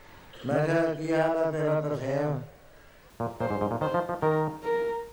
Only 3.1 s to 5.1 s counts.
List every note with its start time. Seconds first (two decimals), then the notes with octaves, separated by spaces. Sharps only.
3.20 A#2
3.40 A#2 C5
3.50 G#2
3.61 G#2
3.71 A#2
3.81 D#3 C5
3.94 F3
4.09 F3
4.22 D#3 A#4
4.63 A#4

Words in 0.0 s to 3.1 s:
ਮੈਂ ਕਿਹਾ ਕੀ ਹਾਲ ਹੈ ਤੇਰਾ ਤਰਸੇਮ